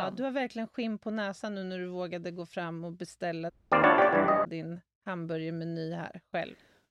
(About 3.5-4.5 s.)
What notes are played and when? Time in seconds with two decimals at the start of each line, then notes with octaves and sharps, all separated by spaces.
3.72 D#2 C4 D5 F5
3.84 D4 E4 F4 C#5 F#5 A5
3.98 G4 D5
4.13 G2 E3
4.28 D#5